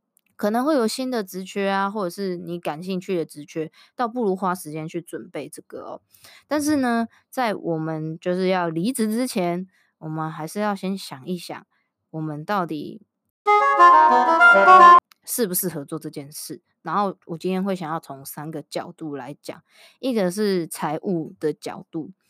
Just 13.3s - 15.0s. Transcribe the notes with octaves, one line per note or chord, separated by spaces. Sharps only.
G#4
C#5
F4
D#4
B3
E4
F5
G3
F#4
F4